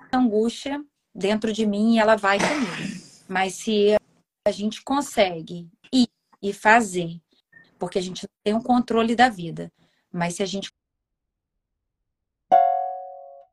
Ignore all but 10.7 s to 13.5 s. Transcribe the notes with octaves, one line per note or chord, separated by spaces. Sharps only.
C#5 F5 F#5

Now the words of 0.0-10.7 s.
angústia dentro de mim e ela vai comigo. Mas se a gente consegue ir e fazer, porque a gente não tem o controle da vida, mas se a gente